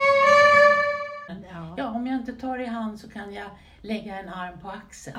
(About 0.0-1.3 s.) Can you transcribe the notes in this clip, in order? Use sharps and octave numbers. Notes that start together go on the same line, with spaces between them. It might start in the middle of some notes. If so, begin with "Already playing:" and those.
Already playing: C#5
D5